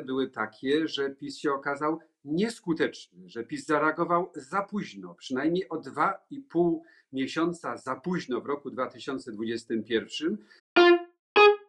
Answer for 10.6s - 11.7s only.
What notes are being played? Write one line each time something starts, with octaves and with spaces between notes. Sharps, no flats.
F4
G#4